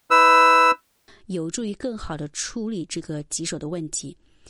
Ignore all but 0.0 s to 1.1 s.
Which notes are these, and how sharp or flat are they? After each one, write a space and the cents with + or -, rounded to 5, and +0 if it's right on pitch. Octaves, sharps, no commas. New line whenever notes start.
D#4 +45 B4 +15 E6 +0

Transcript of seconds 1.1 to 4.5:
有助于更好的处理这个棘手的问题，